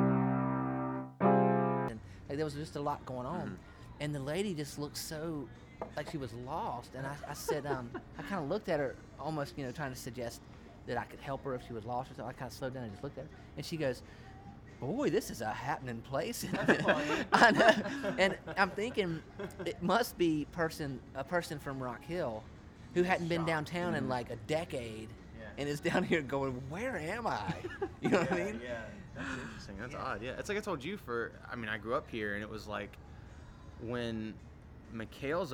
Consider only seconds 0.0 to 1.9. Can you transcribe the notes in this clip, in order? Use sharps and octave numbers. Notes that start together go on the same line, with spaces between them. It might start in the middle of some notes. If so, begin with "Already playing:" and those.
Already playing: C2 C3 G3
C3 G3 C4 F4 G#4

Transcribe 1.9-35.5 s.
and like there was just a lot going on, Mm-hmm. and the lady just looked so like she was lost, and I, I said, um, I kind of looked at her, almost you know trying to suggest that I could help her if she was lost or something. I kind of slowed down and just looked at her, and she goes. Boy, this is a happening place. I know. And I'm thinking it must be person a person from Rock Hill who hadn't been Shocked. downtown in like a decade. Yeah. and is down here going, "Where am I?" You know what I mean? Yeah, that's interesting. That's Yeah. odd. Yeah, it's like I told you. For I mean, I grew up here, and it was like when McHale's